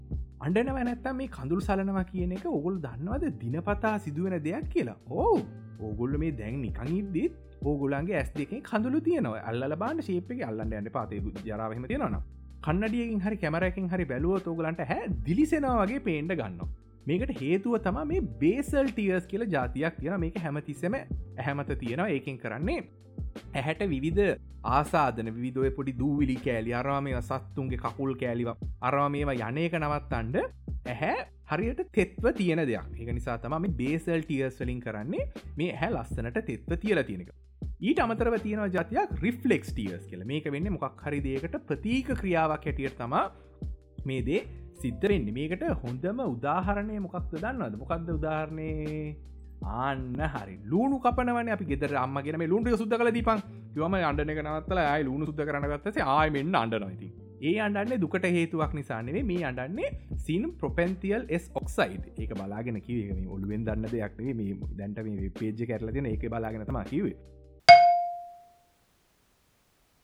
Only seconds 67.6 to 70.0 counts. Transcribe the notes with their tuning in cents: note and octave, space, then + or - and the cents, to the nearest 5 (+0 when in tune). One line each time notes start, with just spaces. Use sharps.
F5 +0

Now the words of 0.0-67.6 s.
අන්ඩනව නැත්තම් මේ කඳුල් සලනවා කියන එක ඔගුල් දන්නවද? දිනපතා සිදුවෙන දෙයක් කියලා. ඕ ඕගොල්ල මේ දැන් නිකං ඉද්දිත් ඕගුලන්ගේ ඇස් දෙකෙන් කඳුළු තියනවා. අල්ල බාන්න ශේපක අල්ලන්න යන්න පාතය ජරාවහම තියෙනවන කන්නඩියකින් හරි කැමරැකින් හරි බැලුව තෝගලන්ට හැ දිලිසෙනවා වගේ පේන්ඩ ගන්න මේකට හේතුව තම මේ බේසල් ටියර්ස් කියල ජාතියක් තියෙන මේක හැමතිස්සම ඇහැමත තියෙනවා. ඒකෙන් කරන්නේ ඇහැට විවිධ ආසාධන විදෝය පොඩි දූවිලි කෑලි අරවාමය සත්තුන්ගේ කකුල් කෑලිව අරවාමේවා යනයක නවත්තන්ඩ ඇහැ හරියට තෙත්ව තියෙන දෙයක්. ඒක නිසා තම බේසල් ටියර්ස් වලින් කරන්නේ මේ ඇහැ ලස්සනට තෙත්ව තියලා තියෙනක ඊට අමතරව තියෙන ජතියක් රිෆ්ලෙක්ස් ටියර්ස් කියල. මේක වෙන්න මොකක් හරි දේකට ප්‍රතීක ක්‍රියාවක් හැටියට තමා මේ දේ සිද්ධරෙන්නේ මේකට හොඳම උදාහරණය මොකක්ද දන්නවද? මොකක්ද උදාහරණය ආන්න හරි. ලුණු කපනවන අපි ගෙදර අම්මගෙන මේ ලුන්ට සුද්ද කල දීපන්. යම අන්ඩන එක නවත්තල අයි ලුණු සුද්ද කරනගත්තස ආයමෙන්න්න අන්ඩනයිති ඒ අන්ඩන්න දුකට හේතුවක් නිසානේ මේ අන්ඩන්නේ සින් ප්‍රපැන්තියල් එස් ඔක්සයිඩ් ඒක බලාගෙන කිවේ ඔලුවෙන් දන්න දෙයක්නේ මේ දැන්ට මේ පේජ කැරලතින ඒක බලාගෙනතම කිවේ